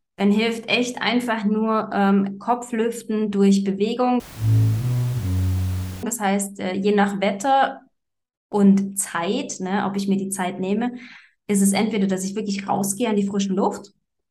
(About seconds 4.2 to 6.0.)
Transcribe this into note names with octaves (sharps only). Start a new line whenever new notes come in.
A1
B2
F#2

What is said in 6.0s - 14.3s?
Das heißt, äh, je nach Wetter und Zeit, ne, ob ich mir die Zeit nehme, ist es entweder, dass ich wirklich rausgehe an die frische Luft